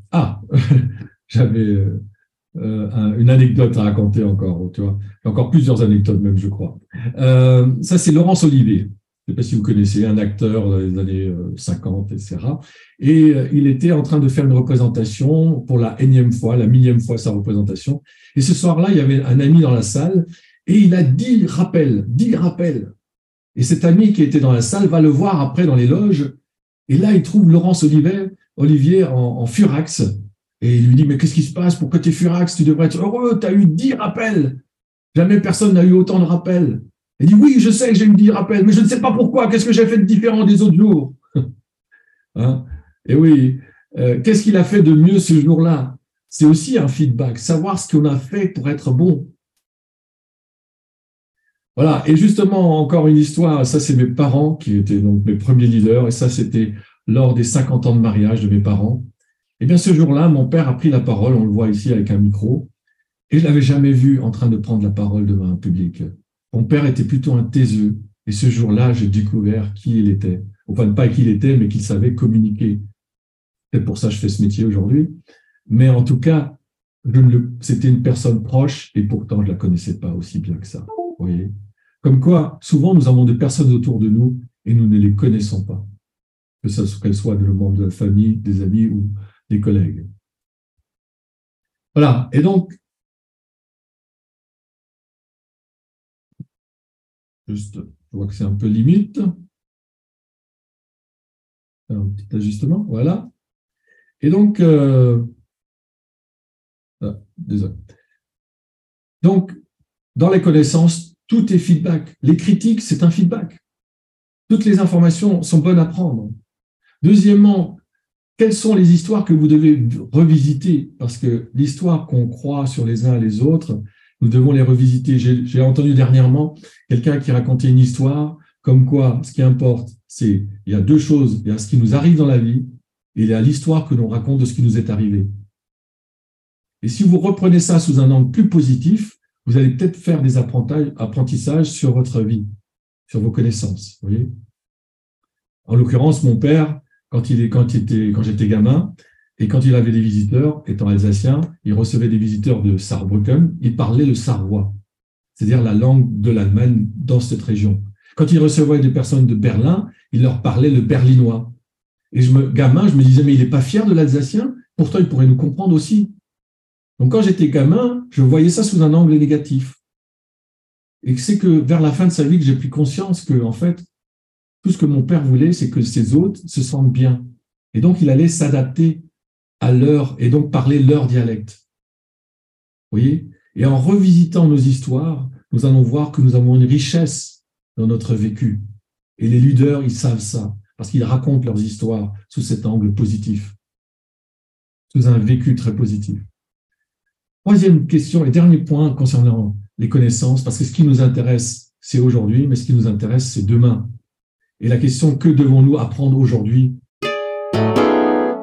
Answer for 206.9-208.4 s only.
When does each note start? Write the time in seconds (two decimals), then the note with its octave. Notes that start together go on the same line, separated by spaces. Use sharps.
207.02 G#4 D5
207.53 A2 F#3 A3 D#5
207.76 B3 C#4 D#4 F4 G#4 D5 E5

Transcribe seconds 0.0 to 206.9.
Ah, j'avais euh, euh, une anecdote à raconter encore, tu vois. Encore plusieurs anecdotes même, je crois. Euh, ça, c'est Laurence Olivier. Je ne sais pas si vous connaissez, un acteur les années 50, euh, etc. Et il était en train de faire une représentation pour la énième fois, la millième fois sa représentation. Et ce soir-là, il y avait un ami dans la salle et il a dix rappels, dix rappels. Et cet ami qui était dans la salle va le voir après dans les loges. Et là, il trouve Laurence Olivier, Olivier en, en furax et il lui dit, mais qu'est-ce qui se passe? Pourquoi tu es furax? Tu devrais être heureux, tu as eu dix rappels. Jamais personne n'a eu autant de rappels. Il dit, oui, je sais que j'ai eu dix rappels, mais je ne sais pas pourquoi. Qu'est-ce que j'ai fait de différent des autres jours? Hein? Et oui, euh, qu'est-ce qu'il a fait de mieux ce jour-là? C'est aussi un feedback, savoir ce qu'on a fait pour être bon. Voilà, et justement, encore une histoire, ça c'est mes parents qui étaient donc mes premiers leaders, et ça c'était lors des 50 ans de mariage de mes parents. Eh bien, ce jour-là, mon père a pris la parole, on le voit ici avec un micro, et je l'avais jamais vu en train de prendre la parole devant un public. Mon père était plutôt un taiseux, et ce jour-là, j'ai découvert qui il était. Enfin, pas qui il était, mais qu'il savait communiquer. C'est pour ça que je fais ce métier aujourd'hui. Mais en tout cas, c'était une personne proche, et pourtant, je la connaissais pas aussi bien que ça. Vous voyez Comme quoi, souvent, nous avons des personnes autour de nous, et nous ne les connaissons pas. Que ce soit qu'elles soient de la famille, des amis ou des collègues. Voilà, et donc, juste, je vois que c'est un peu limite. Un petit ajustement, voilà. Et donc, euh, ah, désolé. Donc, dans les connaissances, tout est feedback. Les critiques, c'est un feedback. Toutes les informations sont bonnes à prendre. Deuxièmement, quelles sont les histoires que vous devez revisiter? Parce que l'histoire qu'on croit sur les uns et les autres, nous devons les revisiter. J'ai entendu dernièrement quelqu'un qui racontait une histoire comme quoi ce qui importe, c'est il y a deux choses. Il y a ce qui nous arrive dans la vie et il y a l'histoire que l'on raconte de ce qui nous est arrivé. Et si vous reprenez ça sous un angle plus positif, vous allez peut-être faire des apprentissages sur votre vie. sur vos connaissances. Voyez? En l'occurrence, mon père, quand il j'étais gamin, et quand il avait des visiteurs, étant alsacien, il recevait des visiteurs de Saarbrücken, il parlait le sarrois, c'est-à-dire la langue de l'Allemagne dans cette région. Quand il recevait des personnes de Berlin, il leur parlait le berlinois. Et je me, gamin, je me disais, mais il n'est pas fier de l'alsacien, pourtant il pourrait nous comprendre aussi. Donc quand j'étais gamin, je voyais ça sous un angle négatif. Et c'est que vers la fin de sa vie que j'ai pris conscience que, en fait, tout ce que mon père voulait, c'est que ses hôtes se sentent bien. Et donc, il allait s'adapter à leur, et donc parler leur dialecte. Vous voyez? Et en revisitant nos histoires, nous allons voir que nous avons une richesse dans notre vécu. Et les leaders, ils savent ça, parce qu'ils racontent leurs histoires sous cet angle positif, sous un vécu très positif. Troisième question et dernier point concernant les connaissances, parce que ce qui nous intéresse, c'est aujourd'hui, mais ce qui nous intéresse, c'est demain. Et la question, que devons-nous apprendre aujourd'hui